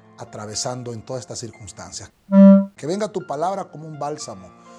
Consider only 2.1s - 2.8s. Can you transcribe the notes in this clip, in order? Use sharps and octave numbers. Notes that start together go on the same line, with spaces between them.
G3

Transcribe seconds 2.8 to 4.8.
Que venga tu palabra como un bálsamo